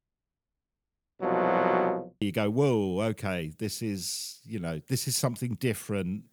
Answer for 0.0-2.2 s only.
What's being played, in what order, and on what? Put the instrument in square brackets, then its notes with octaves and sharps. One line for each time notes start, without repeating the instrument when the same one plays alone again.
[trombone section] C2 B2 F3 F#3